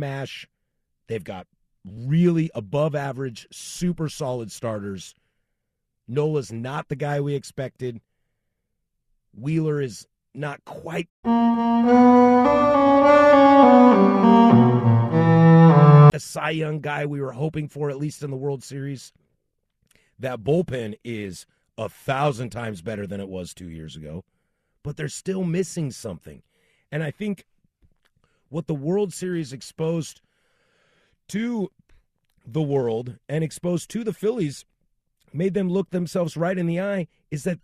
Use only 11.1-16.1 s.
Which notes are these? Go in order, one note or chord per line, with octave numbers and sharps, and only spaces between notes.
A#3
A#3
B3
D4
C#4
D4
C#4
B3
G3
A#3
B2
A#2
E3
D3